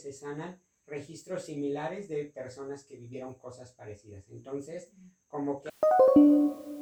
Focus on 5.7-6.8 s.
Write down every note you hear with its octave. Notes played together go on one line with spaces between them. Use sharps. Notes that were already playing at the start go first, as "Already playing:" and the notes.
D#5
F#5
C5
C#5
D4